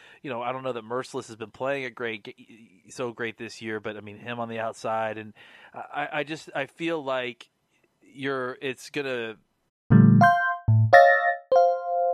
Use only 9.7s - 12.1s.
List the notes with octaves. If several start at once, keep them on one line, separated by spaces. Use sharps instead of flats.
A#2 D3 F3 G3 A3
F5 C6 G6
A2
C#5 D#5 F5 E6 A6 A#6
C5 F5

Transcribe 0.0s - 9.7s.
you know, I don't know that Mercilus has been playing it great, so great this year, but I mean him on the outside, and I, I just I feel like you're it's gonna